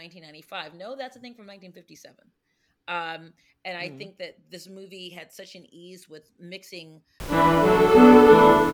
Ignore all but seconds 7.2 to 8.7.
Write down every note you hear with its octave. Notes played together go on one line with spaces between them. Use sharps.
E3 D4 B4
F#3 D4 A4
F#3 B3 D4
E3 A3 D4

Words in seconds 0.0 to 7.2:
1995. No, that's a thing from 1957. Um, and I Mhm. think that this movie had such an ease with mixing